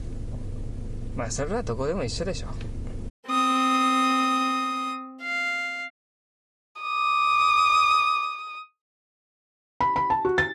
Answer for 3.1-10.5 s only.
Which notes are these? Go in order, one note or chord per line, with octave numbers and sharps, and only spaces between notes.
C4 D#6
F5
D6 D#6
B5
B5
A5
F#4
A6